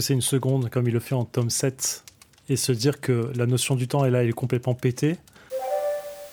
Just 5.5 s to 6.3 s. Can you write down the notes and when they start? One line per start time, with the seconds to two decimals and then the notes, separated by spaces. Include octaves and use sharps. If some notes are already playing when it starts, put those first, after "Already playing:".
5.52 C5
5.61 G5
5.70 D5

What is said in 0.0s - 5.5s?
c'est une seconde, comme il le fait en tome 7, et se dire que la notion du temps est là, il est complètement pété,